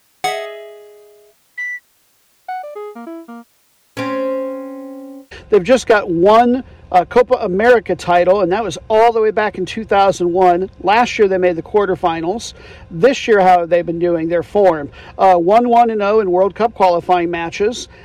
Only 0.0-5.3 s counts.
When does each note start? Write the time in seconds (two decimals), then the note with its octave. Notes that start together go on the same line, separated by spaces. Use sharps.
0.24 G#4 D#5 E5 F#5
1.58 B6
2.49 F#5
2.63 D5
2.75 G#4
2.95 A#3
3.07 E4
3.28 A#3
3.97 C4 C#4